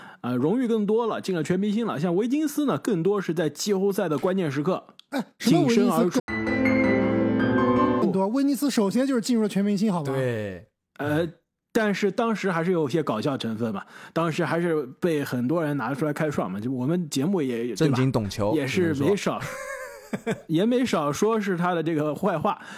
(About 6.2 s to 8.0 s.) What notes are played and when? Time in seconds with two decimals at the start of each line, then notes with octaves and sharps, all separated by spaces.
6.28 A2 B6
6.47 C4 B6
6.65 A2 C7
6.84 G3 B6
7.02 A2
7.20 C4
7.39 B2 G6
7.58 B3 C6
7.76 D4 C6